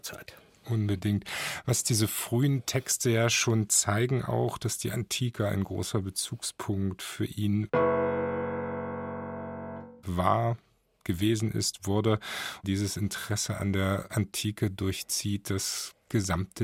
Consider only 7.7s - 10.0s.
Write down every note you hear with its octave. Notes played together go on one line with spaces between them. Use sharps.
F#1 E4 B4 C#6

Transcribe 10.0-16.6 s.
war, gewesen ist, wurde. Dieses Interesse an der Antike durchzieht das gesamte